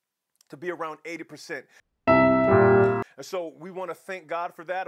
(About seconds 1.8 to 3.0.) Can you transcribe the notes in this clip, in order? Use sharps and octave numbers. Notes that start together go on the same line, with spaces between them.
C2 E5
A#2 G3